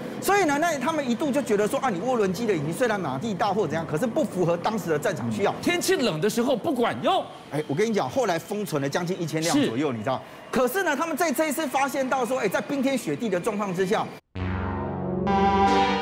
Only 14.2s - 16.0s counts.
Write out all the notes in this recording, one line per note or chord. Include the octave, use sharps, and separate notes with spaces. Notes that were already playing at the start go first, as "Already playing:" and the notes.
C#2 F#2
G3
B3 D4 A#4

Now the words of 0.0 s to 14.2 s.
所以呢，那他们一度就觉得说，啊，你涡轮机的引擎虽然马力大或怎样，可是不符合当时的战场需要。天气冷的时候不管用。哎，我跟你讲，后来封存了将近一千辆左右，你知道。可是呢，他们在这一次发现到说，哎，在冰天雪地的状况之下，